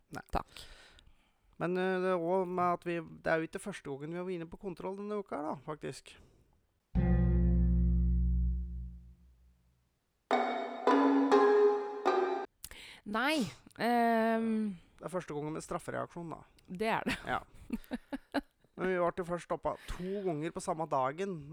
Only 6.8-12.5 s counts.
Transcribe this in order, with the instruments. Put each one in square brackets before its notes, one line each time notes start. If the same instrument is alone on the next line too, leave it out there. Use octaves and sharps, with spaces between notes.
[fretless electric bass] B1 F3
[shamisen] B3 F#5
C#4 D4 B4
C4 G#4
F#4 G4